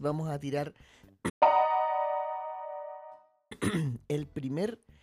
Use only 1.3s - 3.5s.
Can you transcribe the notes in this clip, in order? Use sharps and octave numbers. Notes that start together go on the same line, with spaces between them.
D5 D#5 F#5 A#5 B5 D#6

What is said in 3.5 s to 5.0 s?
el primer,